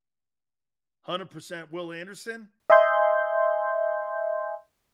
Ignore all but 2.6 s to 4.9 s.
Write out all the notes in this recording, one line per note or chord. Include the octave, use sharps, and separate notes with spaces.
D#5 E5 G#5 C6 G6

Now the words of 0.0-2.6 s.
100% Will Anderson?